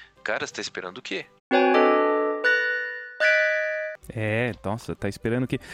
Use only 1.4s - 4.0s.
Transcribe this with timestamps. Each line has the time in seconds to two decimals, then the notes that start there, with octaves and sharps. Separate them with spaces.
1.51 C4 F#4 B4 C#5 G5 G#5
1.74 D4 A4 B4 D#5 D6
2.44 B4 F#6 A6 A#6
3.20 D#5 F#6 G#6 A6 B6 D7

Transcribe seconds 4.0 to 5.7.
É, nossa, tá esperando que.